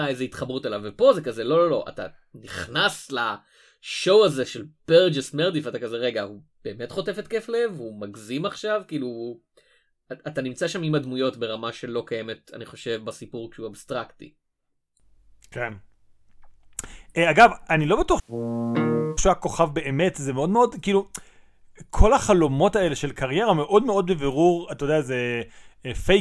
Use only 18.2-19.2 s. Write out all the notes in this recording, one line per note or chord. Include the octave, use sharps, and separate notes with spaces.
A#2
D#3